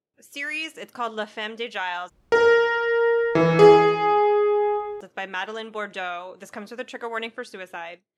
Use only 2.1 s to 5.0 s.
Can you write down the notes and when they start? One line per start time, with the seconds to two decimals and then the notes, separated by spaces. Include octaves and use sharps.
2.32 A#4
3.35 E3
3.59 G#4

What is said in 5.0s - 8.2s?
It's by Madeleine Bourdouxhe. This comes with a trigger warning for suicide.